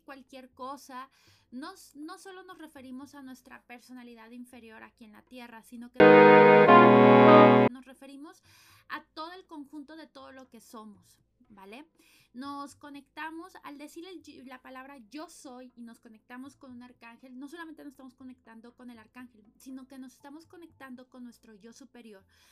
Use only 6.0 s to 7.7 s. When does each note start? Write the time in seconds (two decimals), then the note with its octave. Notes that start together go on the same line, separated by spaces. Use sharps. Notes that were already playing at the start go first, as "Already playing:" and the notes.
Already playing: D#3 G#3 B3 D#4
6.66 B2 G#3 C#4 F4
7.25 D#4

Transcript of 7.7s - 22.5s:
nos referimos a todo el conjunto de todo lo que somos. ¿Vale? Nos conectamos al decir la palabra yo soy y nos conectamos con un arcángel, no solamente nos estamos conectando con el arcángel, sino que nos estamos conectando con nuestro yo superior,